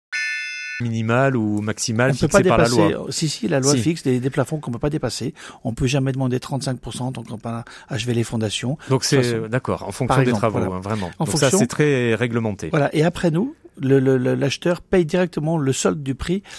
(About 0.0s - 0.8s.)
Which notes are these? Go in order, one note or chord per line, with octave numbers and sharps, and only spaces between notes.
F#6 A6 C7 C#7 D#7 E7